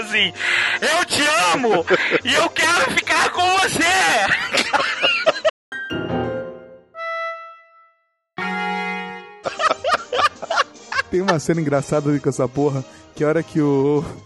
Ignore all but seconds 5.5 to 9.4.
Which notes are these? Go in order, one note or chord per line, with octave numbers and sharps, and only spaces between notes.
G6 A#6
D1 C#2 E3 F6 F7
E1 A#1 E2 F#4 A4 G5
C5
E5
F#3 F#4 G#4 A#4 F6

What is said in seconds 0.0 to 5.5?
assim: Eu te amo! e eu quero ficar com você!